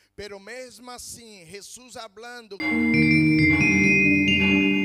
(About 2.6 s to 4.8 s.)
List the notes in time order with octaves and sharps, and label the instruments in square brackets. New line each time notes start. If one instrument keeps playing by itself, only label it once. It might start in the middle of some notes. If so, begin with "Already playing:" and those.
Already playing: [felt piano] D#4 [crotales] C7
[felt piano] A#3
[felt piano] D#3 [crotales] D7
[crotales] C7
[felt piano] D#4 [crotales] D7
[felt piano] D3 [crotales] C7
[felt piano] G3 [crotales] D#7
[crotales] D#7
[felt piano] D4 [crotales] D#7
[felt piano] D4
[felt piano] G3 [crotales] F7
[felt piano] D4